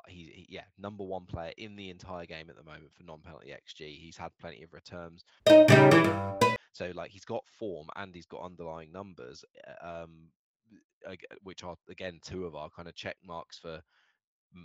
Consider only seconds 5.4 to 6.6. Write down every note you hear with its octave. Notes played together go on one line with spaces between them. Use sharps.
D#4 D#5
C#3 G3 D#4
E3
G2
B4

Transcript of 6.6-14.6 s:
so like he's got form and he's got underlying numbers, uh, um, which are again two of our kind of check marks for